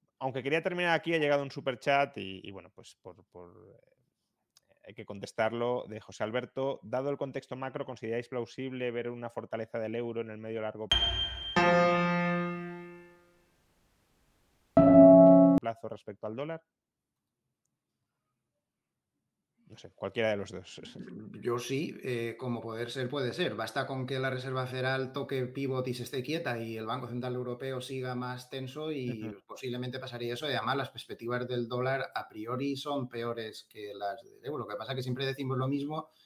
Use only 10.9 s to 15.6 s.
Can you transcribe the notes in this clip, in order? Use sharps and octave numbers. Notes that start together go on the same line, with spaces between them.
G7
F3
F3 C#4 E5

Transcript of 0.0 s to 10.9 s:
aunque quería terminar aquí, ha llegado un super chat y, bueno, pues por, eh, hay que contestarlo, de José Alberto. Dado el contexto macro, ¿consideráis plausible ver una fortaleza del euro en el medio largo